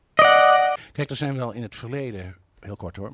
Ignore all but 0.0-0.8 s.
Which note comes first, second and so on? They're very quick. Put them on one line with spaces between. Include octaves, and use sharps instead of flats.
D#5 D5 F#5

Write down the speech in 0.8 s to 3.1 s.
kijk, er zijn wel in het verleden heel kort hoor.